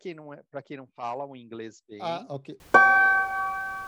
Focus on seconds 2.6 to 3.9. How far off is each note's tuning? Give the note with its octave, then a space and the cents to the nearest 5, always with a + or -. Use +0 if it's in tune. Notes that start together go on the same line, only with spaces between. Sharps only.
G5 -25 C#6 +45